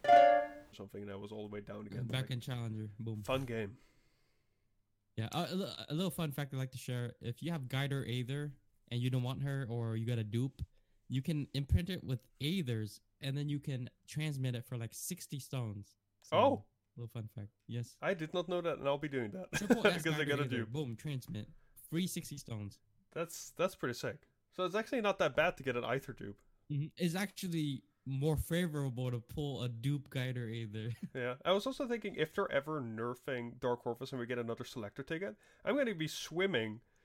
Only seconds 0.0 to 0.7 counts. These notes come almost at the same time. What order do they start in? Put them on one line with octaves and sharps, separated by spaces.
D5 F5 D4 C#5